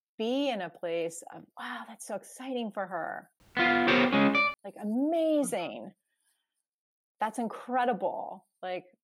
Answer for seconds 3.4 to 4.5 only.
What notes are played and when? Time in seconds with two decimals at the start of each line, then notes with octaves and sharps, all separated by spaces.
3.57 B3 F4
3.88 B3 G4 A#4 C5 C#5
4.13 G#3 C#4
4.35 D5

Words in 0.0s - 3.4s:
be in a place of, wow, that's so exciting for her.